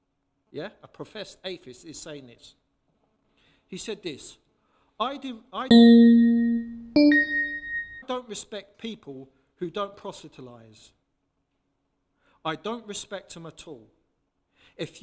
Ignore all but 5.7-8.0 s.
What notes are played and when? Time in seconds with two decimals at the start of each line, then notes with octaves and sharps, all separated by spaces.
5.71 A#3
6.96 D4
7.12 A#6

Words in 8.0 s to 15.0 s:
don't respect people who don't proselytize. I don't respect them at all. If